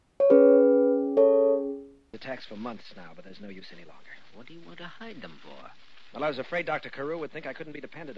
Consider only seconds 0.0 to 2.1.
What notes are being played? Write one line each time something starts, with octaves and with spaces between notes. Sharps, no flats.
C#5
C#4 G#4 B4
A4 C#5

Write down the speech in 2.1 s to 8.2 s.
attacks for months now, but there's no use any longer. What do you want to hide them for? Well, I was afraid Dr. Carew would think I couldn't be depended